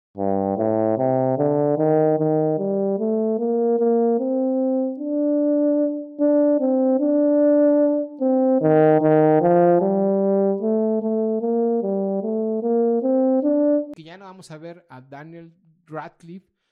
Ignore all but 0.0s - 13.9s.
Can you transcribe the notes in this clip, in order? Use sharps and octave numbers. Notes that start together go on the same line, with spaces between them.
G2
A2
C3
D3
D#3
D#3
G3
A3
A#3
A#3
C4
D4
D4
C4
D4
C4
D#3
D#3
F3
G3
A3
A3
A#3
G3
A3
A#3
C4
D4